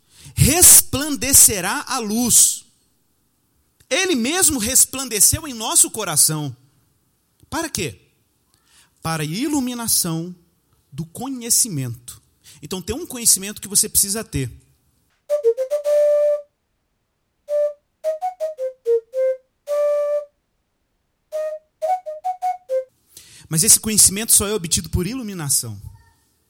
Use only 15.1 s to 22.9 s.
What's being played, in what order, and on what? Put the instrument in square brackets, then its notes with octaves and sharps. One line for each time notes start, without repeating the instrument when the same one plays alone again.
[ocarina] D5
A#4
C5
D5
D5
D5
D#5
F#5
D#5
C5
A#4
C5
D5
D#5
D#5
F#5
D#5
F#5
F#5
C5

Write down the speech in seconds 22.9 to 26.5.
Mas esse conhecimento só é obtido por iluminação.